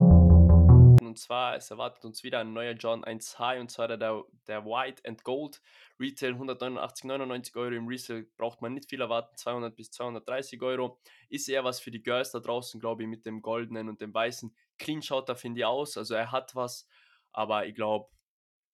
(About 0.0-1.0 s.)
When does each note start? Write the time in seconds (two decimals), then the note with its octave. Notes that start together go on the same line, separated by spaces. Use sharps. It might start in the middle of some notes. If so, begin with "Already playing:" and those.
Already playing: C#3 F3 G3
0.11 E2
0.30 E2
0.49 E2
0.69 B2